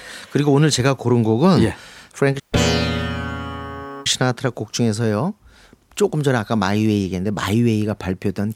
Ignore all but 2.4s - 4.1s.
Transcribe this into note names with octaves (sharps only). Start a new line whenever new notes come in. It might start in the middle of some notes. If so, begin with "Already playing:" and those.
E2 A#2 C#3 B3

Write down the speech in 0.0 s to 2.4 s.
그리고 오늘 제가 고른 곡은 예. 프랭크